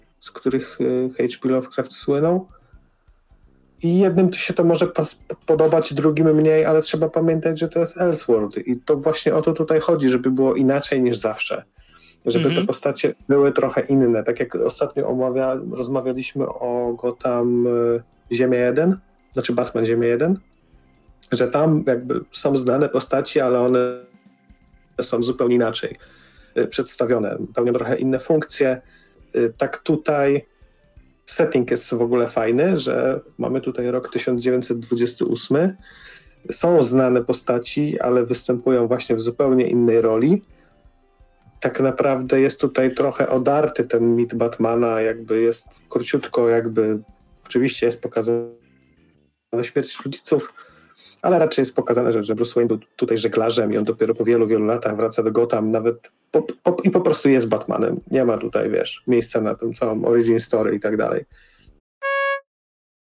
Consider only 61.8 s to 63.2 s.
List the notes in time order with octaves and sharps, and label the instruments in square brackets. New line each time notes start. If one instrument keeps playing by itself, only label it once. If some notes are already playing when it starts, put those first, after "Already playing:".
[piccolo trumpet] C#5